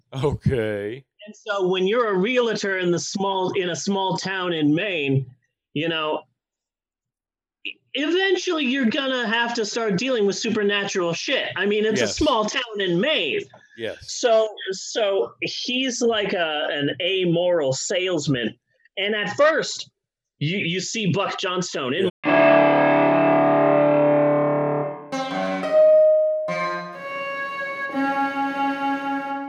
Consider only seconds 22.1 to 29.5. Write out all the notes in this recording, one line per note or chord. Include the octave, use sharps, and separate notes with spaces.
D3 E4
C4
F#2
D#5
F3
C#5
C#4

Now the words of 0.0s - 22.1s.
Okay. And so when you're a realtor in the small in a small town in Maine, you know, eventually you're gonna have to start dealing with supernatural shit. I mean, it's Yes. a small town in Maine. Yes. So so he's like a an amoral salesman. And at first, you, you see Buck Johnstone in Yeah.